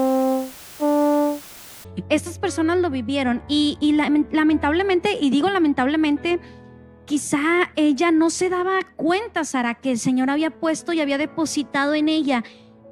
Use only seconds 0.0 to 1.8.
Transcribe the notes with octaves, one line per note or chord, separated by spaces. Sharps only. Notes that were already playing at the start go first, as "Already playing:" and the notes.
Already playing: C4
D4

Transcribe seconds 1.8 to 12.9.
Estas personas lo vivieron y, lamentablemente, y digo lamentablemente, quizá ella no se daba cuenta, Sara, que el Señor había puesto y había depositado en ella